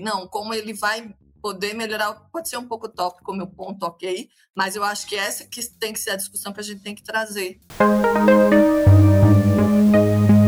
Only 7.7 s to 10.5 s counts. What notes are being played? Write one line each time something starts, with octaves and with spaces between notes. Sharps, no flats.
G#3 C5
A#4
D#4
C5
D#4 D5
G2
G#2
G#3
G#2 D#5
G#3